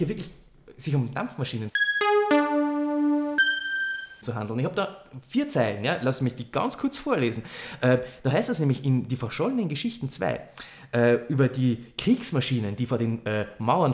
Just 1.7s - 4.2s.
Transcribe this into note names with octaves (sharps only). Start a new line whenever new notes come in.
G#6
G#4
D4
G6